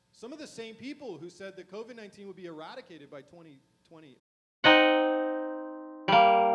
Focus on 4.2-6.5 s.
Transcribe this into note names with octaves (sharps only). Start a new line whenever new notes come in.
C4 D#4 D#5 F#5
G3 A#3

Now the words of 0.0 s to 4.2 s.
Some of the same people who said that COVID 19 would be eradicated by 2020,